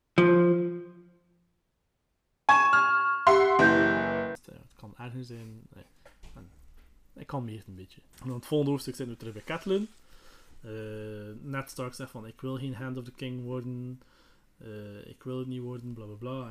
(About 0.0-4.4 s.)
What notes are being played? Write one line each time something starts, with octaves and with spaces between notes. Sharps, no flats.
F3
G#5 C#6 G#6 E7
F6
G4 E5 F#5 C6
F#1 E3 E5 G6